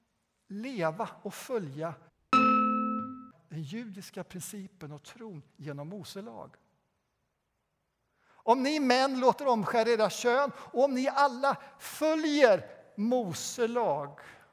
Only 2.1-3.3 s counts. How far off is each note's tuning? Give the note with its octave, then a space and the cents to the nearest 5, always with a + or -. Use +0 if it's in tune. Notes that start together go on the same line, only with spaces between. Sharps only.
A3 +0 C4 -25 E6 -20